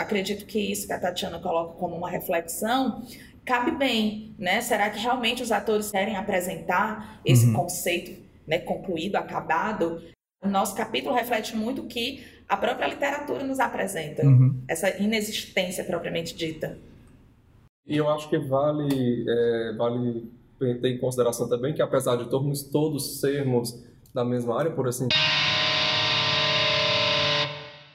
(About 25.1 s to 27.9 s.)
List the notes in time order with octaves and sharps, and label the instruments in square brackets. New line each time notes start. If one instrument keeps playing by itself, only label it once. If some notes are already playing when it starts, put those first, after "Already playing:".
[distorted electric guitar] D3 D#4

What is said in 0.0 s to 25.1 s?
Acredito que isso que a Tatiana coloca como uma reflexão cabe bem, né? Será que realmente os atores querem apresentar esse uhum. conceito né, concluído, acabado? O nosso capítulo reflete muito que a própria literatura nos apresenta, uhum. essa inexistência propriamente dita. E eu acho que vale, é, vale ter em consideração também que, apesar de todos, todos sermos da mesma área, por assim